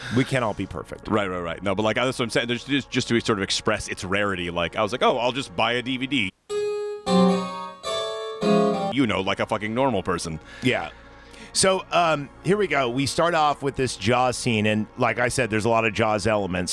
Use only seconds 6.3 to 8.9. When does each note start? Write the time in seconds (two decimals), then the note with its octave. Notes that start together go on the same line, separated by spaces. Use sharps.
6.50 G#4
7.07 F#3 C4 G4 A5 C6
7.28 D#4 C#5
7.84 A4 C#5 D5 E5
8.41 E3 F3 G#3 C#4
8.73 G3